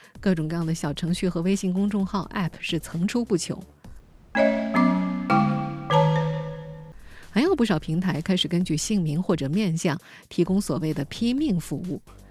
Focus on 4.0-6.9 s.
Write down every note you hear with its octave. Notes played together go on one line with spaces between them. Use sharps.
A3 C#4 C#5 D#5 E5
F#3 B3 C#4 D6
D3 G#3 E4 G5 D6
D#3 B4 C#5 A5 A#5
C5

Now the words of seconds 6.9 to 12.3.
还有不少平台开始根据姓名或者面相提供所谓的批命服务，